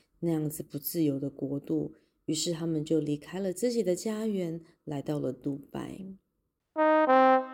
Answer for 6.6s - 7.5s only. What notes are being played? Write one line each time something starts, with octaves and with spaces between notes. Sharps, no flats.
D#4
C4